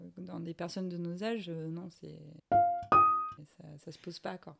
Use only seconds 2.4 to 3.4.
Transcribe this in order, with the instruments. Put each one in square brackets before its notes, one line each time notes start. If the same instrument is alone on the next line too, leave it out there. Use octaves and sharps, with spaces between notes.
[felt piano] F5
D#6